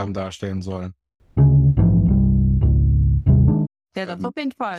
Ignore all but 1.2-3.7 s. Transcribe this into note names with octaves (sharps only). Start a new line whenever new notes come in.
D2 C#3
A#1 G#2 E3 F3
G1 C2 G3
G#1 C#2
G#1 D#2 C3 G3
D#3 G#3 D4